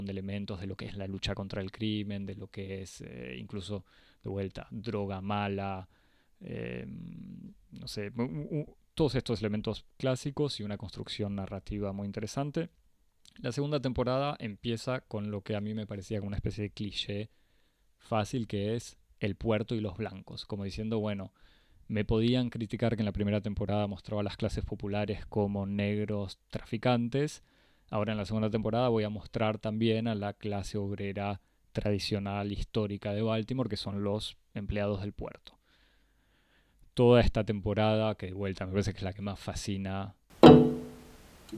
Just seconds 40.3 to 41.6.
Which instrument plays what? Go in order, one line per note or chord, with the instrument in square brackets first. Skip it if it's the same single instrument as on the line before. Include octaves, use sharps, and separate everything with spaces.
[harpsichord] E2 D3